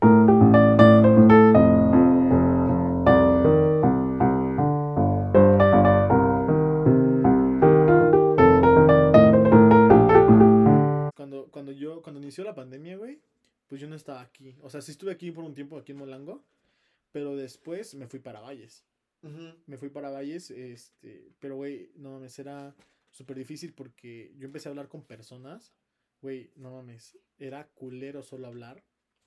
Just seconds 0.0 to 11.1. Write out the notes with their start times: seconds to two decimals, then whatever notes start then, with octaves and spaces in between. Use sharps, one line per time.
0.02 A2 A#4
0.28 G4
0.41 A1
0.54 D5
0.79 A2 D5
1.04 C5
1.17 A2
1.30 A4
1.55 F1 D#5
1.93 F2
2.31 F1
2.69 F1
3.06 C2 D5
3.44 D#3
3.83 C2
4.20 C2
4.58 D3
4.96 G1
5.35 G2 C5
5.60 D5
5.73 G1
5.85 D5
6.10 C2 A#4
6.48 D#3
6.86 C3
7.24 C2
7.62 D#3 G4
7.88 F4
8.01 D#3
8.13 G4
8.38 F1 A4
8.63 A#4
8.76 D#3
8.89 D5
9.14 A2 D#5
9.33 C5
9.45 C5
9.52 A2 A#4
9.71 A#4
9.90 A#1 G4
10.09 A4
10.15 G4
10.28 A2
10.40 G4
10.66 D3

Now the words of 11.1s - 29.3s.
Cuando, cuando yo, cuando inició la pandemia, güey, pues yo no estaba aquí. O sea, sí estuve aquí por un tiempo, aquí en Molango, pero después me fui para Valles. Me fui para Valles, este, pero güey, no mames, era súper difícil porque yo empecé a hablar con personas, güey, no mames, era culero solo hablar